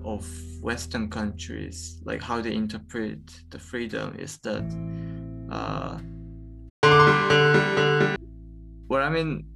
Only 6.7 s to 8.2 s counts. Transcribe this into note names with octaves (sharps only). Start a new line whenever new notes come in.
D3 C6
D6
C6
G3
D3
G3
D3
G3